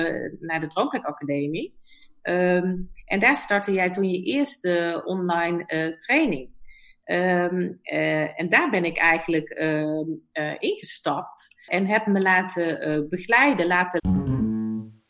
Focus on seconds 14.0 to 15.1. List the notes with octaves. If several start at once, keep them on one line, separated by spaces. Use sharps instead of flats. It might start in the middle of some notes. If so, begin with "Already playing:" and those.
F#2
C#3
C3
A2